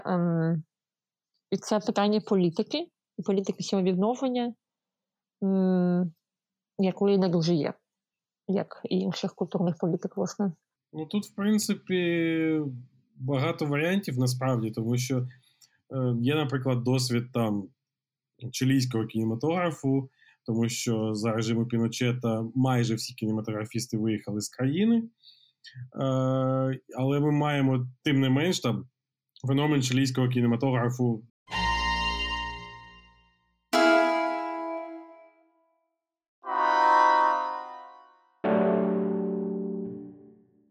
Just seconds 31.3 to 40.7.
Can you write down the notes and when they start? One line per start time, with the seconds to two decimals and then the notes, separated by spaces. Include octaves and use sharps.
31.50 A#1 A#5 C6
33.73 E4 G#4 F5
36.45 C4 D#4 F4 F#4 B5
38.44 F#3 A3 D4 F#4 G4